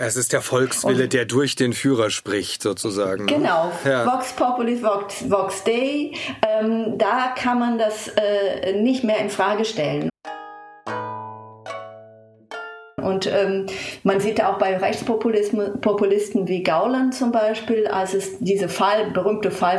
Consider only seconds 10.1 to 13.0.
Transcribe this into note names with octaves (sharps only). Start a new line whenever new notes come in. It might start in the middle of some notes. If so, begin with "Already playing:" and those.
D#3 G#4
A2 G#3 D#4 B4
C#5 E5 F#5
A4 F5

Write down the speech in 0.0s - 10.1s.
Es ist der Volkswille, Und, der durch den Führer spricht, sozusagen. Ne? Genau. Ja. Vox Populis, Vox, Vox Dei. Ähm, da kann man das äh, nicht mehr in Frage stellen.